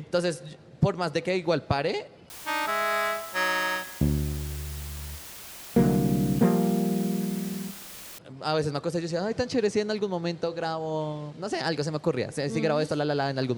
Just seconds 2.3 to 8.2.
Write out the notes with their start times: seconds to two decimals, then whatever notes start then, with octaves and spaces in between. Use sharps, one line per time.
2.46 D4 D#4
2.67 G#3 E5
3.35 F#3 D#4
4.01 D2
5.76 C2 D3 F#3 A#3
6.41 F3 G3 A#3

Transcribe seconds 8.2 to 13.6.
a veces me acuerdo y yo decía, ay, tan chévere, si en algún momento grabo, no sé, algo se me ocurría, si, si grabo esto, la, la, la, en algún